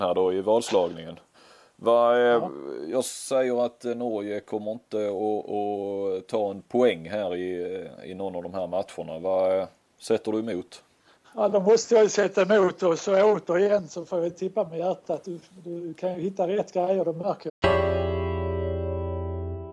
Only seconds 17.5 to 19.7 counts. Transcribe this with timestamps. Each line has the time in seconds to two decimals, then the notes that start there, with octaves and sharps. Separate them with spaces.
17.64 F2 E4 G4 G#4 C#5 D5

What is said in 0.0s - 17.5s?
här då i valslagningen. Va, eh, Jag säger att eh, Norge kommer inte att, ta en poäng här i, eh, i någon av de här matcherna. Vad sätter du emot? Ja, då måste jag ju sätta emot och så återigen så får jag tippa med hjärtat. Du, du kan ju hitta rätt grejer, det märker